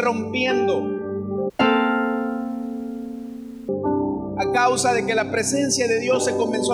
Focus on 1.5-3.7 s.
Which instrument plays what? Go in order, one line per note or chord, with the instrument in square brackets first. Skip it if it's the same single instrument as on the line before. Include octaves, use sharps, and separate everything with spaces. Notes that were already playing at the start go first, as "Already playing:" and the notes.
[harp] A#3 C4 A4 F5